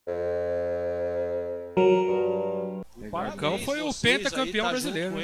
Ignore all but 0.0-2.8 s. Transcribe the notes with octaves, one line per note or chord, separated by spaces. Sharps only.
F2
F#3 A#4
G2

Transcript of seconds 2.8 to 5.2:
E parabéns Marcão foi o pentacampeão tá brasileiro, Junto com né?